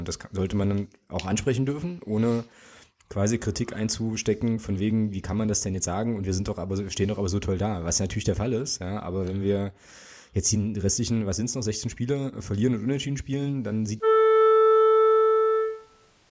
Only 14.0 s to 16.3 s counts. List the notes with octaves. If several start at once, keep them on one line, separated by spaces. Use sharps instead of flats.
A4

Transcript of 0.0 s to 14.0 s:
Und das sollte man dann auch ansprechen dürfen, ohne quasi Kritik einzustecken, von wegen, wie kann man das denn jetzt sagen? Und wir sind doch aber, stehen doch aber so toll da, was natürlich der Fall ist, ja, aber wenn wir jetzt die restlichen, was sind es noch, 16 Spiele verlieren und unentschieden spielen, dann sieht